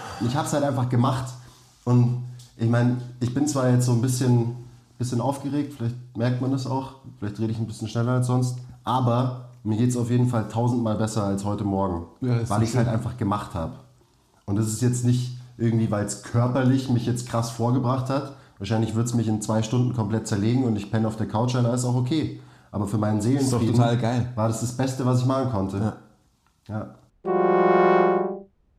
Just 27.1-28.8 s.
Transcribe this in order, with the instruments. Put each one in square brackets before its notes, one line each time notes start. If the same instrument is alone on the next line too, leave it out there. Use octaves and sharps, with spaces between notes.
[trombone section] F3 G3 G#3 F4 F#4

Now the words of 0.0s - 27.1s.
Und ich habe es halt einfach gemacht und ich meine, ich bin zwar jetzt so ein bisschen, bisschen aufgeregt, vielleicht merkt man das auch, vielleicht rede ich ein bisschen schneller als sonst, aber mir geht es auf jeden Fall tausendmal besser als heute Morgen, Ja, weil ich es halt einfach gemacht habe. Und das ist jetzt nicht irgendwie, weil es körperlich mich jetzt krass vorgebracht hat. Wahrscheinlich wird es mich in zwei Stunden komplett zerlegen und ich penne auf der Couch ein, alles auch okay. Aber für meinen Seelenfrieden war das das Beste, was ich machen konnte. Ja.